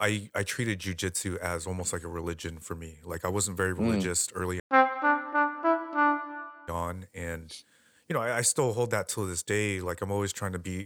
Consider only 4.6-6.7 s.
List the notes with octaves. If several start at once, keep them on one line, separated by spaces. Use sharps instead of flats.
C4
D4
D4
E4
D4